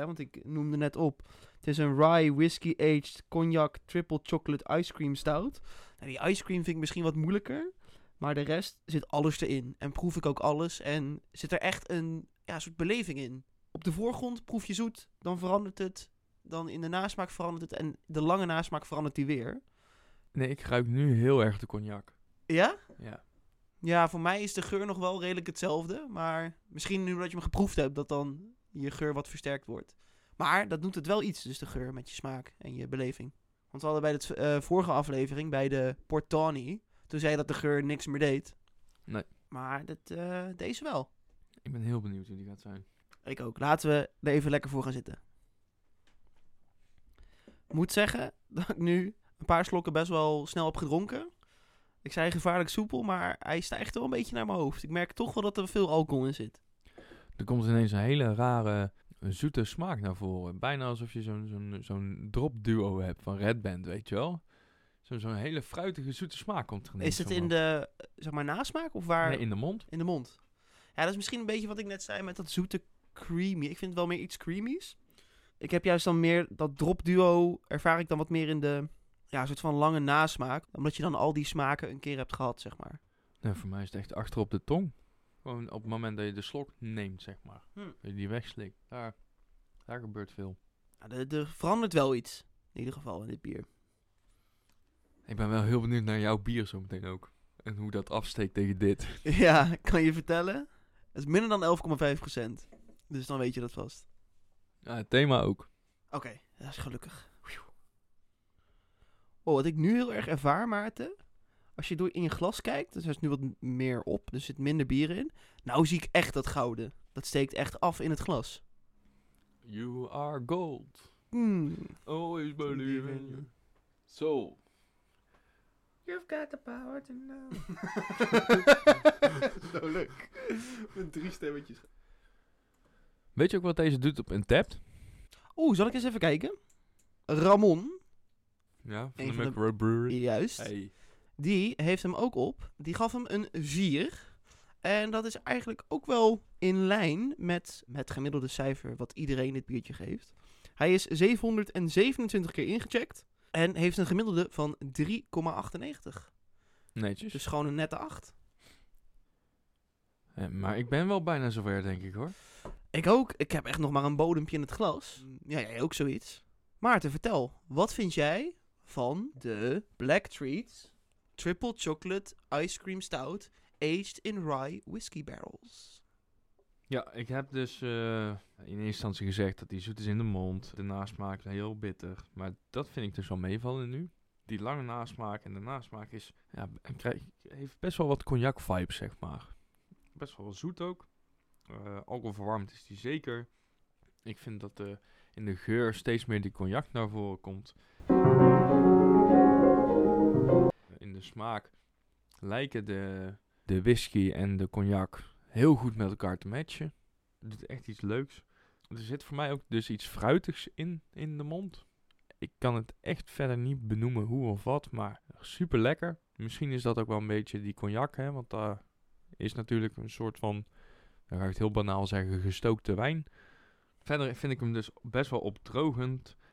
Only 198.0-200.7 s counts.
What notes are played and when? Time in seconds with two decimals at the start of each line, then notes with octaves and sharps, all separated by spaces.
198.09 F#3 C4
198.24 C3
198.39 F#3 C4
198.54 F#3
198.69 C#4 G#4
198.84 F#3
199.00 C#4 G#4
199.14 G#3
199.30 C#4 F#4 C5
199.44 G#3
199.60 C#4 F#4 C5
199.75 G#3
199.90 D#4 A#4
200.05 G#3
200.19 D#4 A#4
200.34 C3
200.49 F#3 C4 F4 C5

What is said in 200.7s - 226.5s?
In de smaak lijken de, de whisky en de cognac heel goed met elkaar te matchen. Het doet echt iets leuks. Er zit voor mij ook dus iets fruitigs in, in de mond. Ik kan het echt verder niet benoemen hoe of wat, maar super lekker. Misschien is dat ook wel een beetje die cognac, hè, want daar is natuurlijk een soort van, dan ga ik het heel banaal zeggen, gestookte wijn. Verder vind ik hem dus best wel opdrogend,